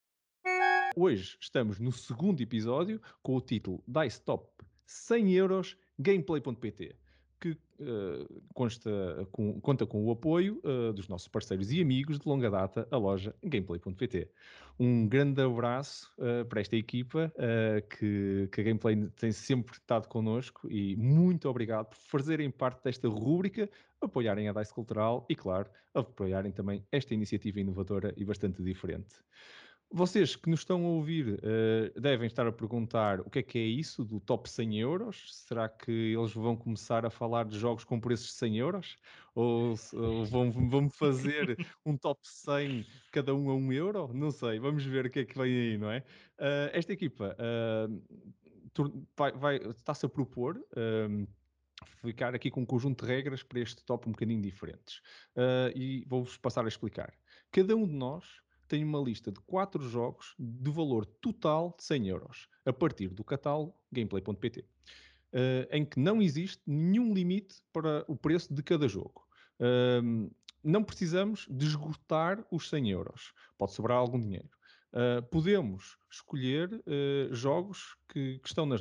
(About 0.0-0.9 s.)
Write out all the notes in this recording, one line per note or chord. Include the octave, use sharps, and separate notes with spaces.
F#4 C#7
G5 G#5 G#6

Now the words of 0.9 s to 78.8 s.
hoje estamos no segundo episódio com o título Dice Top 100 euros gameplay.pt que uh, consta, com, conta com o apoio uh, dos nossos parceiros e amigos de longa data, a loja Gameplay.pt. Um grande abraço uh, para esta equipa que, que a Gameplay tem sempre estado connosco e muito obrigado por fazerem parte desta rúbrica, apoiarem a DICE Cultural e, claro, apoiarem também esta iniciativa inovadora e bastante diferente. Vocês que nos estão a ouvir uh, devem estar a perguntar o que é que é isso do top 100 euros? Será que eles vão começar a falar de jogos com preços de 100 euros? Ou, ou vão, vão fazer um top 100 cada um a 1 euro? Não sei, vamos ver o que é que vem aí, não é? Uh, esta equipa uh, vai, vai, está-se a propor ficar aqui com um conjunto de regras para este top um bocadinho diferentes. e vou-vos passar a explicar. Cada um de nós tem uma lista de quatro jogos de valor total de 100 euros, a partir do catálogo gameplay.pt, eh, em que não existe nenhum limite para o preço de cada jogo. Uh, não precisamos de esgotar os 100 euros. Pode sobrar algum dinheiro. Uh, podemos escolher uh, jogos que, que, estão nas